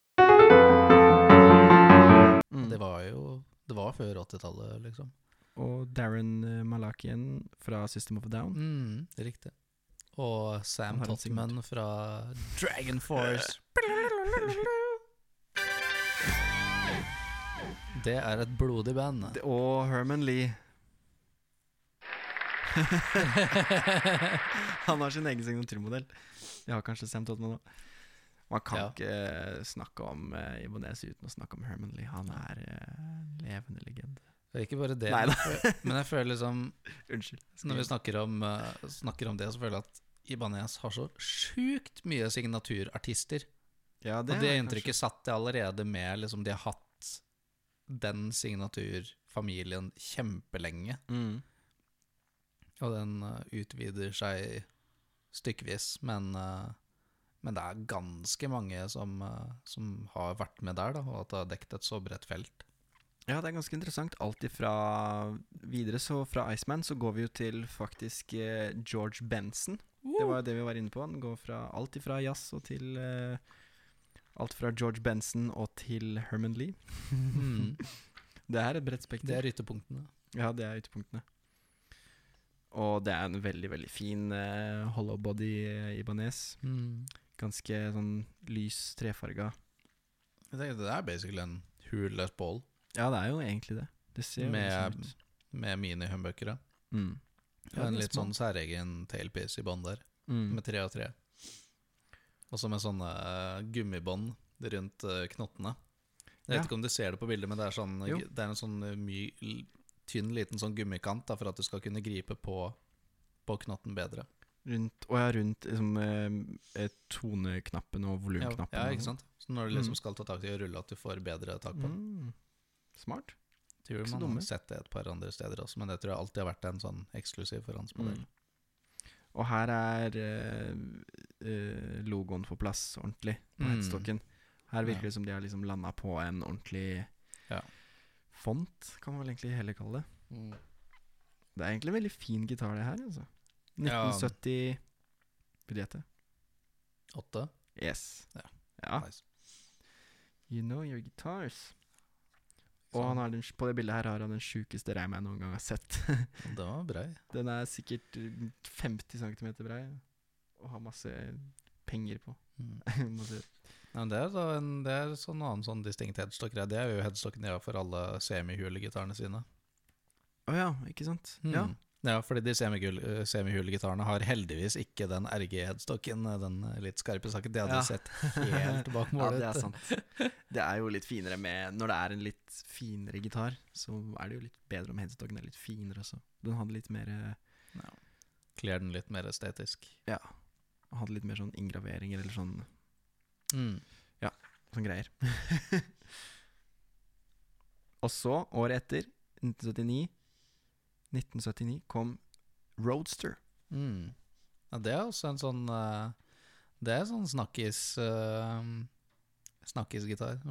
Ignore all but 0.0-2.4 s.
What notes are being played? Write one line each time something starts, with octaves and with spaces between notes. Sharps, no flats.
F#4
G#4
A4
F2 B4
F2
F2 A4
F2
F#2 A4
F3
F3
F#2
A2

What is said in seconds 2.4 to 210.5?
Mm. Og det var jo Det var før 80-tallet, liksom. Og Darren eh, Malakian fra System of a Down. Mm, det er riktig. Og Sam Totman fra Dragon Force. Det er et blodig band. Og Herman Lee. han har sin egen signaturmodell. Det har kanskje Sam Totman òg. Man kan Ja. ikke eh, snakke om uh, Ibanez uten å snakke om Herman Lee. Han er uh, en levende legende. Det er ikke bare det, Nei men jeg føler- liksom Unnskyld. Når vi snakker om, uh, snakker om det, så føler jeg at Ibanez har så sjukt mye signaturartister. ja, og det inntrykket satt jeg allerede med liksom, De har hatt den signaturfamilien kjempelenge. Mm. Og den eh, utvider seg stykkevis, men, eh, men det er ganske mange som, eh, som har vært med der, da, og at det har dekket et så bredt felt. Ja, det er ganske interessant. Alt ifra videre, så fra Iceman så går vi jo til faktisk George Benson. Det var jo det vi var inne på. Den går fra alt ifra jazz og til uh, Alt fra George Benson og til Herman Lee. Det er et bredt Det er ytterpunktene. Ja, det er ytterpunktene. Og det er en veldig, veldig fin uh, hollow body ibanes. Mm. Ganske sånn lys trefarga. Jeg tenker Det er basically en hulless ball Ja, det er jo egentlig det. Det ser med, sånn med mini-humbuckere. Mm. Ja, en litt sånn særegen tailpiece i bånd der, mm. med tre og tre. Og så med sånne eh, gummibånd rundt eh, knottene. Jeg vet Ja. ikke om du ser det på bildet, men det er, sånn, det er en sånn eh, my, tynn, liten sånn gummikant da, for at du skal kunne gripe på, på knotten bedre. Rundt, og ja, rundt liksom, eh, eh, toneknappen og volumknappen. ja, ja, ikke sant? Så når du liksom Mm. skal ta tak i å rulle, at du får bedre tak på den. Mm. Smart. Tror ikke man dumme. har sett det et par andre steder også, men det tror jeg alltid har vært en sånn eksklusiv forhåndsmodell. Mm. Og her er eh, logoen på plass ordentlig på Mm. headstocken. Her virker Ja. det som de har liksom landa på en ordentlig Ja. Font, kan man vel egentlig heller kalle det. Mm. Det er egentlig en veldig fin gitar, det her. Altså. Ja. 1970 Vil du gjette? Åtte? Yes. Ja. ja. Nice. You know your guitars. Og Sånn. han har den, på det bildet her har han den sjukeste reima jeg noen gang har sett. Den var brei. Den er sikkert eh, 50 cm brei og har masse penger på. Mm. Ja, det er, en, det er sånn annen sånn distinkt headstock. Det er jo headstocken de har for alle semihulegitarene sine. Å ja, ikke sant? Mm. Ja. Ja, fordi de semihulegitarene eh, har heldigvis ikke den RG-headstocken, den eh, litt skarpe saken. Det hadde Ja. sett helt bak ja, det er sant. Det er jo litt finere med Når det er en litt finere gitar, så er det jo litt bedre om headstocken er litt finere også. Den hadde litt mer eh, Ja. Kler den litt mer estetisk. Ja. Hadde litt mer sånn inngraveringer eller sånn, Mm. sånn greier. Og så, året etter, 1979 1979 kom Roadster. Mm. Ja, det er også en sånn eh, Det er sånn snakkis uh, Snakkisgitar.